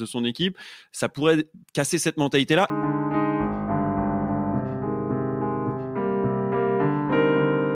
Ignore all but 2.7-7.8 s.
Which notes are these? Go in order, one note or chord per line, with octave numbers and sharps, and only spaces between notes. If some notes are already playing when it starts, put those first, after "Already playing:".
Already playing: D3 G#3 D#4
D3
G#3 D#4
G#1
G2 D3
G#1
G2 D3
C3
D#3 G#3
C3
D#3 G#3
C3
G3 A#3
C3
G3 A#3
D3
G3 C4 D#4 A#4
D3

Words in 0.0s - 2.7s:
de son équipe. Ça pourrait casser cette mentalité-là.